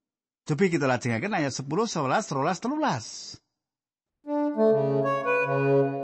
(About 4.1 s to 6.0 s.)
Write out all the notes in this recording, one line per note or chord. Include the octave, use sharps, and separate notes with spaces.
D4
A3
C#3
C#5
B4
C#3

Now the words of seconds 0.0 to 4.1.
Cobi kita lajengaken ayat 10, 11, 13, 13.